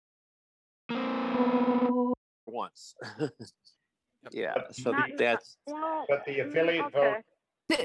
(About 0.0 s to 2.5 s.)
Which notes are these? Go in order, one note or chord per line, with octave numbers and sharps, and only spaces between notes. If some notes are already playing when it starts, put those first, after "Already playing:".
A#3 C4
B3